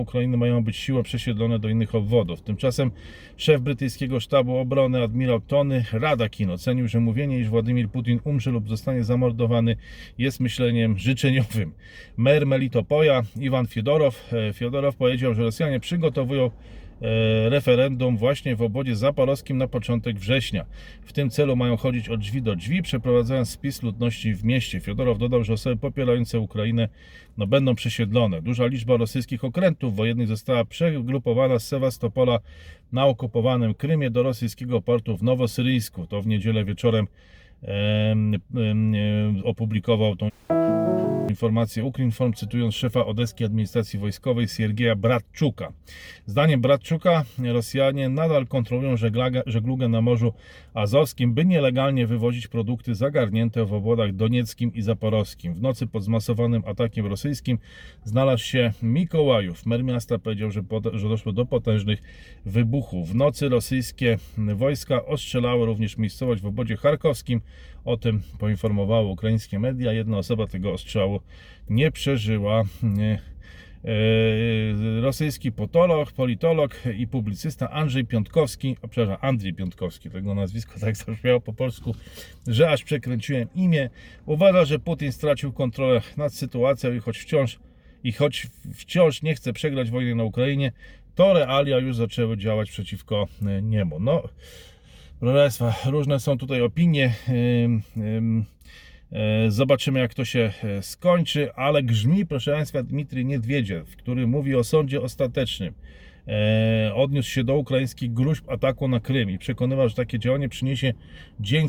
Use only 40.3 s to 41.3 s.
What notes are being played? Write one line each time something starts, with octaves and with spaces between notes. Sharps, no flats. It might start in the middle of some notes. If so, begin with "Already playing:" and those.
E3 E4
A2
F#3
C#3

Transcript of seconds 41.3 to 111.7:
informację Ukrinform, cytując szefa odeskiej administracji wojskowej Siergieja Bratczuka. Zdaniem Bratczuka Rosjanie nadal kontrolują żeglugę na Morzu Azowskim, by nielegalnie wywozić produkty zagarnięte w obwodach donieckim i zaporowskim. W nocy pod zmasowanym atakiem rosyjskim znalazł się Mikołajów. Mer miasta powiedział, że, że doszło do potężnych wybuchów. W nocy rosyjskie wojska ostrzelały również miejscowość w obwodzie charkowskim. O tym poinformowały ukraińskie media. Jedna osoba tego ostrzału nie przeżyła. E, Rosyjski potolog, politolog i publicysta Andrzej Piątkowski, przepraszam, Andrzej Piątkowski, tego nazwisko tak zabrzmiało po polsku, że aż przekręciłem imię, uważa, że Putin stracił kontrolę nad sytuacją i choć wciąż i choć wciąż nie chce przegrać wojny na Ukrainie, to realia już zaczęły działać przeciwko niemu. No, proszę Państwa, różne są tutaj opinie. E, Zobaczymy, jak to się e, skończy, ale grzmi, proszę Państwa, Dmitrij Niedwiedziew, który mówi o sądzie ostatecznym. E, odniósł się do ukraińskich gruźb ataku na Krym i przekonywał, że takie działanie przyniesie dzień